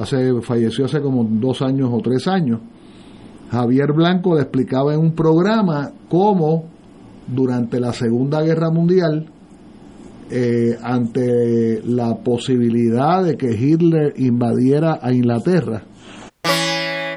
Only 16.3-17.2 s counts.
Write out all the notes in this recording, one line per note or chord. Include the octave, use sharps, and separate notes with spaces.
E3 C#4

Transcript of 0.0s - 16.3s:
Hace, falleció hace como dos años o tres años. Javier Blanco le explicaba en un programa cómo durante la Segunda Guerra Mundial, ante la posibilidad de que Hitler invadiera a Inglaterra,